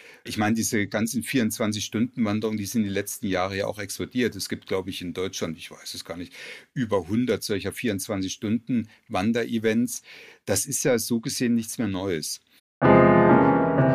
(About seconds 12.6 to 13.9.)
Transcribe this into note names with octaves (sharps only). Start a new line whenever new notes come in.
E2 C3 F3 G#3
C3 E3 A#3 C#4
C3 E3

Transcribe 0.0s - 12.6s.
ich meine, diese ganzen 24-Stunden-Wanderungen, die sind die letzten Jahre ja auch explodiert. Es gibt, glaube ich, in Deutschland, ich weiß es gar nicht, über 100 solcher 24-Stunden-Wanderevents. Das ist ja so gesehen nichts mehr Neues.